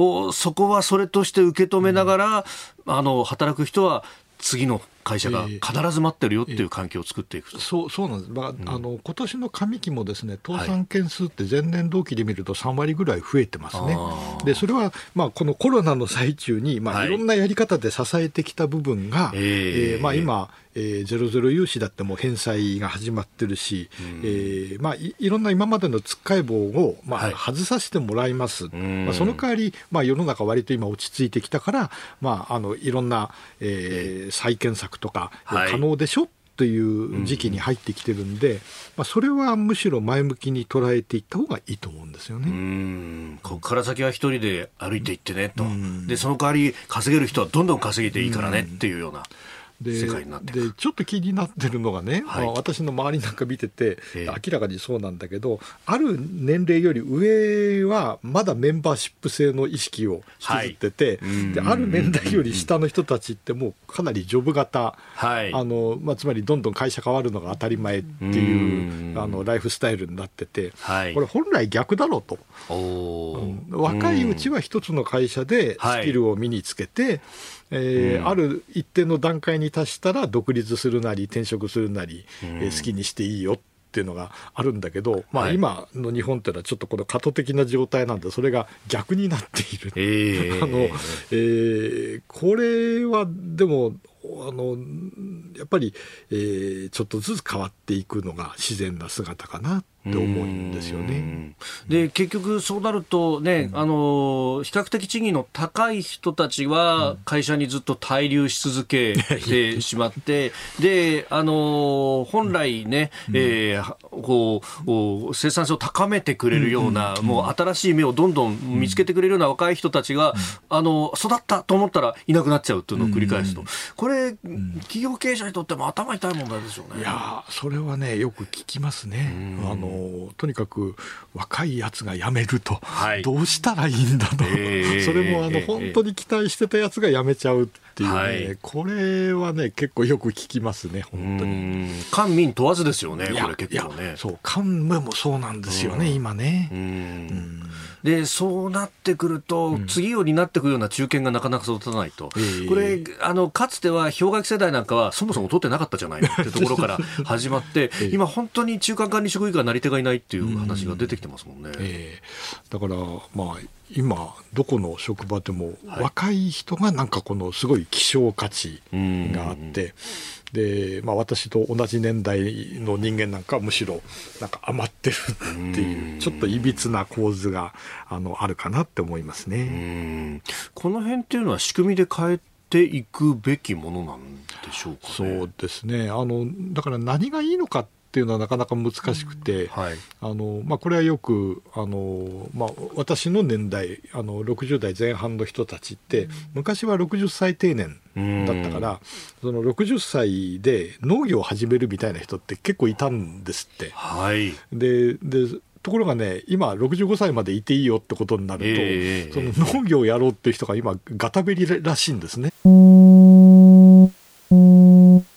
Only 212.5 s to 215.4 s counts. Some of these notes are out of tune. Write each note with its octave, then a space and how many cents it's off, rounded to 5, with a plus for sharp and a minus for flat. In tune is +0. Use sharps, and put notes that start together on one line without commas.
F#3 +15
F#3 -35